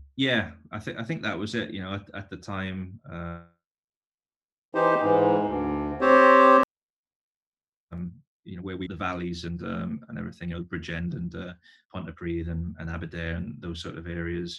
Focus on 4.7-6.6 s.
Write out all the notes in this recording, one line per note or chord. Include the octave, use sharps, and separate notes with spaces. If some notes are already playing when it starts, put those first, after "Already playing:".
E3 D#4 G4 C5
G#2 E3
D2
C4 G4 C5 C#5